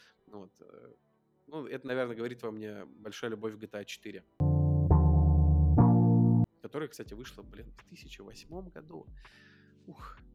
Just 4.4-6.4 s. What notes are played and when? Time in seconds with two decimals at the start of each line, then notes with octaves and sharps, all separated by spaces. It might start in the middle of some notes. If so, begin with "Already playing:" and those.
Already playing: F2 D3 F3
4.90 D#2 D3 F3
5.78 A#2 F3 A#3 D4